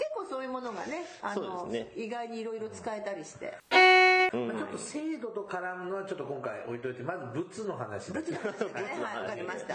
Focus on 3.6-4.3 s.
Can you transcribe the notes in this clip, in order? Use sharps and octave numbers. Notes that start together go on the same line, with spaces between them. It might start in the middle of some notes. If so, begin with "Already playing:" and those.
F#4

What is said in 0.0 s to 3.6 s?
結構そういうものがねあのね。意外にいろいろ使えたりして。